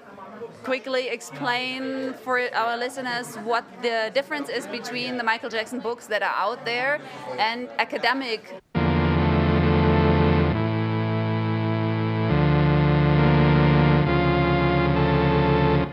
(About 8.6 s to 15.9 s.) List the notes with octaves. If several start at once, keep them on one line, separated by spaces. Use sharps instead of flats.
E2 D3 F3 A#3
A3
A3
A2 E3
D2 D3 F3
A#3
D2 C#3 F3 F4
A4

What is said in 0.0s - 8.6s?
quickly explain for our listeners what the difference is between the Michael Jackson books that are out there and academic